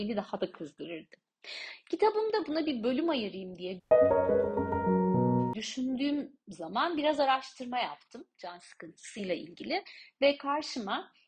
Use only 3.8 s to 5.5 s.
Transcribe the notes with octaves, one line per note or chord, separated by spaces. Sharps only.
B4 D#5
F#2
A#4 C#5
G#3 B4
A#4
F#2 A#4
A#4
F#3
B2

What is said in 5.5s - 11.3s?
düşündüğüm zaman biraz araştırma yaptım can sıkıntısıyla ilgili ve karşıma